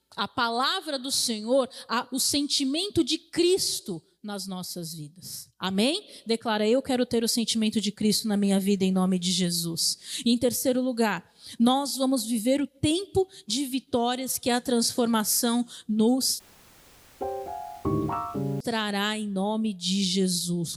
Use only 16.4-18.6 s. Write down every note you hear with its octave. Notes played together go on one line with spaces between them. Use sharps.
G4 C5 C#5 G5
F5 F#5 G#5
G#1 D2 A2 D#3 G4 C#6
F5 A#5 C#6 D6 E6
C#3 G3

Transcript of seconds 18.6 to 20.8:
trará em nome de Jesus.